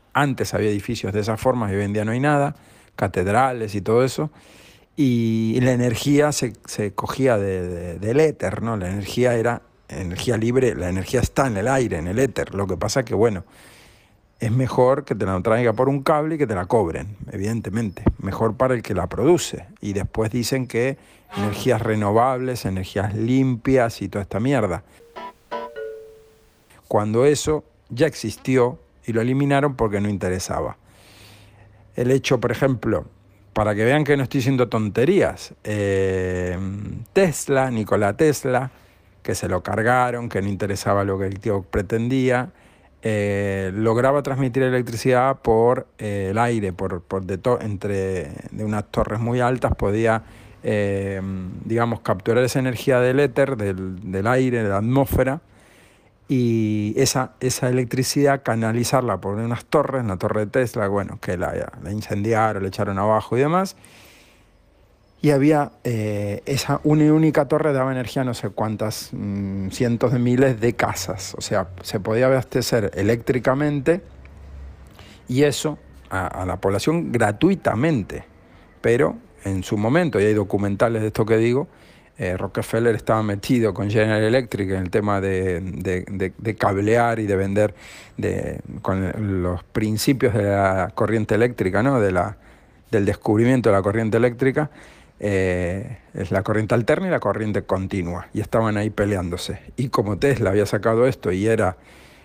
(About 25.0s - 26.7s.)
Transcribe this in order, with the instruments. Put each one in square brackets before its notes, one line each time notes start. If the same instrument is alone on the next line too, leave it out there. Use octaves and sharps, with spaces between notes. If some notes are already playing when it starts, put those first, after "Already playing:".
Already playing: [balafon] A#4
[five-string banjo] E3 G3 A#3 E4 A4
[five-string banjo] E3 G3 A#3 E4 A4 [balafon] A#4 D5
[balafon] A4 C#5